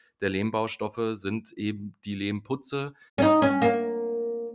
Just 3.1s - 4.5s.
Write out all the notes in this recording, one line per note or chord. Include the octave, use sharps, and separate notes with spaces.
C#4
D#4
C#4
A#3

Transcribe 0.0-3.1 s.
der Lehmbaustoffe sind eben die Lehmputze